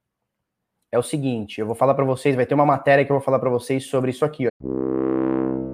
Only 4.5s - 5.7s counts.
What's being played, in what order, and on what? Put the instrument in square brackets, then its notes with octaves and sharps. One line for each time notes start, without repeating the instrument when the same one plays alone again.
[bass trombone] C2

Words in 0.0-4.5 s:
é o seguinte, eu vou falar para vocês, vai ter uma matéria que eu vou falar para vocês sobre isso aqui, ó.